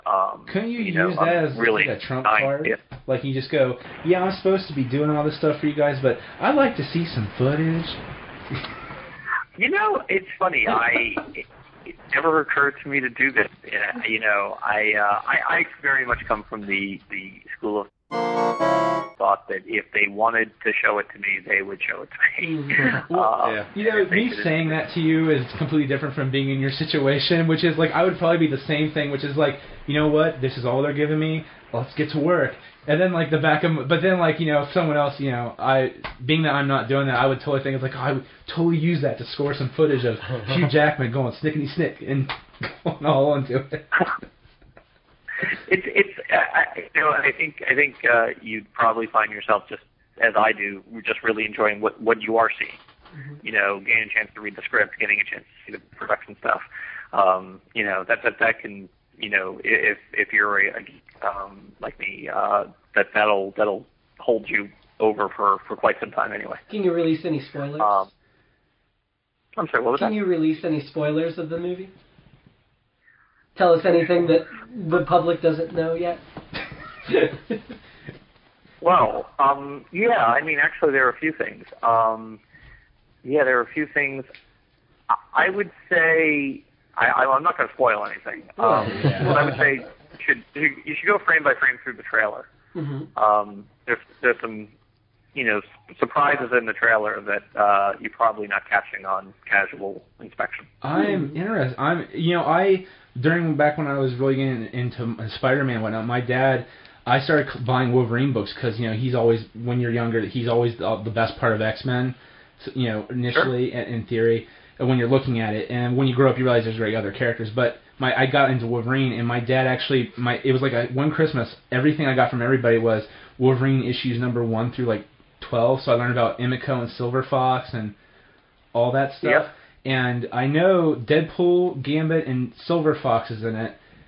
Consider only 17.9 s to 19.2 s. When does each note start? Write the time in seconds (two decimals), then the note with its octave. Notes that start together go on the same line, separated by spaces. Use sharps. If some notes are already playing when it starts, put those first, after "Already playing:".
18.12 D3 F3 A#3 D4 C6
18.36 C#6
18.60 C#3 F3 G#3 C#4 E4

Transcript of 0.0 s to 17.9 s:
Um, Couldn't you, you know, use that I'm as really like a trump card? to- Like you just go, yeah, I'm supposed to be doing all this stuff for you guys, but I'd like to see some footage. You know, it's funny. I it, it never occurred to me to do this. Uh, You know, I, uh, I I very much come from the the school of